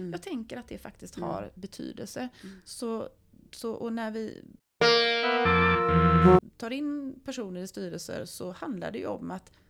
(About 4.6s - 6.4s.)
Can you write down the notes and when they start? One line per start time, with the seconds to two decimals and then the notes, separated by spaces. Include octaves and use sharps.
4.81 A#3
5.23 B3 E5 F#5
5.45 F2 F4 A5 D6 E6
5.89 E2 F3
6.23 F#3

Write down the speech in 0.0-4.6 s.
Jag tänker att det faktiskt har betydelse. Så så, och när vi